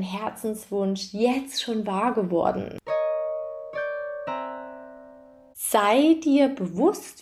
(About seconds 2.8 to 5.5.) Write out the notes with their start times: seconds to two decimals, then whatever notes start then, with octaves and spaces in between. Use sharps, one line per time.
2.86 A#4 C#5 D#5
3.73 C#5 D5 G6
4.27 C4 E5 G#5 A#5 F#6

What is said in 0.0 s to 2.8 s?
Herzenswunsch jetzt schon wahr geworden.